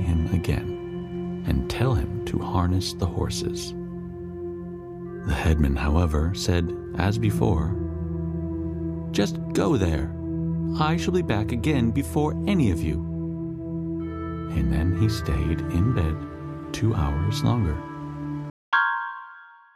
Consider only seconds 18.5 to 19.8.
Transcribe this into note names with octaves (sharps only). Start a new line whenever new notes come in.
A#5 C6 C#6 F6 G6 G#6